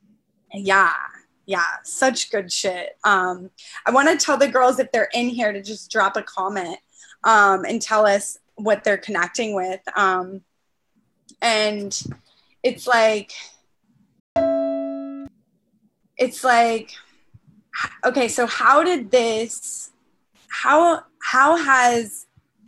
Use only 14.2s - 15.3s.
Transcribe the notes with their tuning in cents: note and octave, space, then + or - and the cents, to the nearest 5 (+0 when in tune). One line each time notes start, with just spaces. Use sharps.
C#4 +0 E5 +0